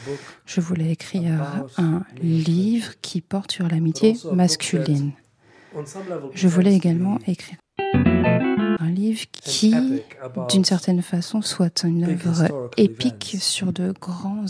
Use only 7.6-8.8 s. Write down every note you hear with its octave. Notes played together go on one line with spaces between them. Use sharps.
G4
F#2 C#3 B3
F2 F#3 A#3 B3 E4
B2 F3 A3 B4 D#5 A5
C4 E4 F#4
G#3 A3 F4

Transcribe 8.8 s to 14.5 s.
un livre qui, d'une certaine façon, soit une œuvre épique sur de grands